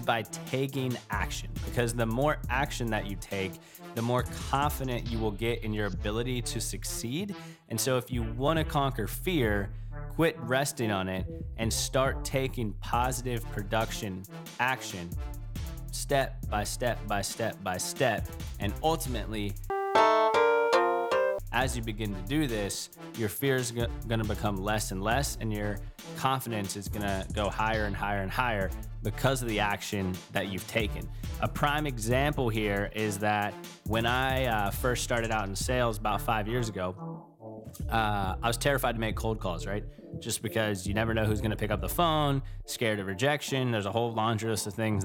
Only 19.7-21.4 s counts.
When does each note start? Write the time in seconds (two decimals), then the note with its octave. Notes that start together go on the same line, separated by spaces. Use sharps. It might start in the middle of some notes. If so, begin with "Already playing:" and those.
Already playing: G4
19.95 A3 D#4 A4
20.34 D3 A#4
20.73 F3 C4
21.11 G3 C5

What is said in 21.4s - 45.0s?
as you begin to do this, your fear is going to become less and less, and your confidence is going to go higher and higher and higher because of the action that you've taken. A prime example here is that when I uh, first started out in sales about five years ago, uh, I was terrified to make cold calls, right? Just because you never know who's going to pick up the phone, scared of rejection. There's a whole laundry list of things